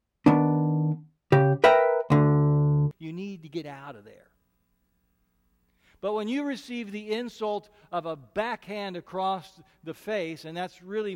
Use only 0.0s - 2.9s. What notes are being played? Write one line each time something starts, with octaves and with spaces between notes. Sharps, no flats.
D#3 B3 D4
C#3 G4
A#4 B4 E5 G5 A#5
D2 D3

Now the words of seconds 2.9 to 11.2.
You need to get out of there. But when you receive the insult of a backhand across the face, and that's really